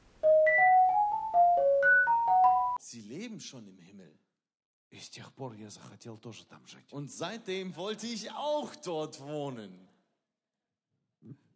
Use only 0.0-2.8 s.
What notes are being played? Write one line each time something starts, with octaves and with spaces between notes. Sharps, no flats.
D#5
B6
F#5
G#5
A5
F5
C#5
F#6
A#5
F#5
B5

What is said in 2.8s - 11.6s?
Sie leben schon im Himmel. И с тех пор я захотел тоже там жить. Und seitdem wollte ich auch dort wohnen.